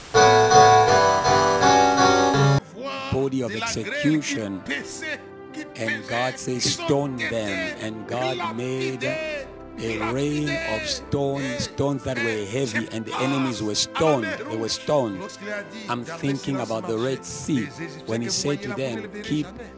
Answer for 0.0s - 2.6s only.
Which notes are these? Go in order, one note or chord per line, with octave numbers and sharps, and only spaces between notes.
A2 F#3 B3 F#4
A2 F#3 B3 F#4
G2 E3 B3
G2 E3 B3
G2 F#3 C#4 F#4
G2 F#3 C#4 F#4
C#3 G3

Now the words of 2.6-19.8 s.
body of execution, and God says, Stone them. And God made a rain of stones, stones that were heavy, and the enemies were stoned. They were stoned. I'm thinking about the Red Sea. When He said to them, Keep,